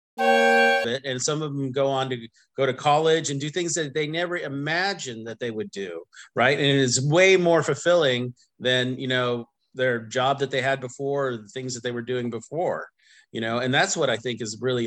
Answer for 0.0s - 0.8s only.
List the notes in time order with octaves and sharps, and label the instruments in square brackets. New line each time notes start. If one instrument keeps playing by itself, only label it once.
[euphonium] A#3 [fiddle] C#5 [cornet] G5